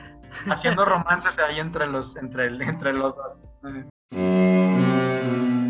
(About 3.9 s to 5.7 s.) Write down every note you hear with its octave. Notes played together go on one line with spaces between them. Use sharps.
F#2
C3
B2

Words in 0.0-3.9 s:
haciendo romances ahí entre los, entre, entre los dos.